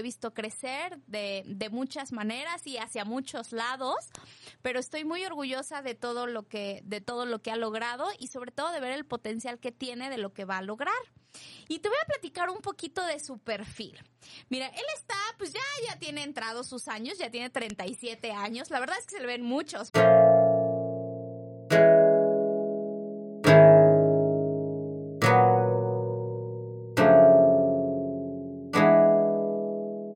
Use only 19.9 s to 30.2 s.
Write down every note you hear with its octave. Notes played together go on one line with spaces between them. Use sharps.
A#2 F3 A3 C#4 F4
E3 G#3 C#4
G#2 D#3 G#3 C#4 E4
A#2 F#3 B3
F#2 C#3 F3 A3 D4
E3 G#3 B3 D4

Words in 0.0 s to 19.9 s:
visto crecer de, de muchas maneras y hacia muchos lados, pero estoy muy orgullosa de todo lo que, de todo lo que ha logrado y sobre todo de ver el potencial que tiene de lo que va a lograr. Y te voy a platicar un poquito de su perfil. Mira, él está, pues ya, ya tiene entrado sus años, ya tiene 37 años. La verdad es que se le ven muchos